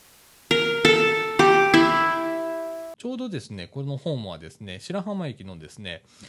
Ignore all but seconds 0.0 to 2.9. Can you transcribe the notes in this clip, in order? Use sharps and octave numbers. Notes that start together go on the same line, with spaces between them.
A#4
A4
G4
E4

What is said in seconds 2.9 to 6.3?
ちょうどですね、このホームはですね、白浜駅のですね、